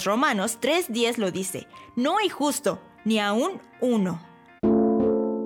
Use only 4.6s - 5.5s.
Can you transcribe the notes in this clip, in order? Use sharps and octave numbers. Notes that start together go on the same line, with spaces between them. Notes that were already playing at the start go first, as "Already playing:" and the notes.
A3 C#4 E4 F4
C4 A4